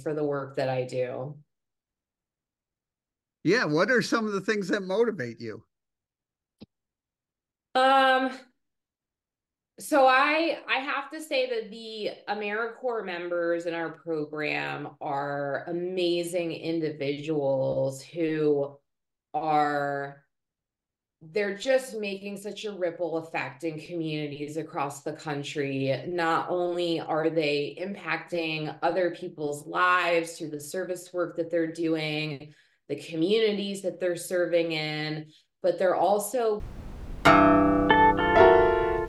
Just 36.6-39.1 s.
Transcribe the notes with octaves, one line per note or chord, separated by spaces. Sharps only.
G2 E3
A4 A5
F4 A4
F#4 A#4 E5